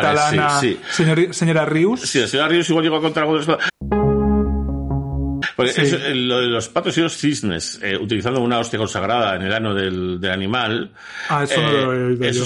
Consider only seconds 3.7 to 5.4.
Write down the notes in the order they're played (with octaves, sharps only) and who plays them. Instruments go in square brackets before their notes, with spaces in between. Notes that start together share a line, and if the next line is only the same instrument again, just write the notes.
[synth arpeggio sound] C#2
G#3 G#4
C#3
C#2
C#2
C#3
C#3
C#2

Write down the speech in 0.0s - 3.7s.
catalana, sí, sí. señor- señora Rius. Sí, la señora Ríos igual llegó a contar algo de.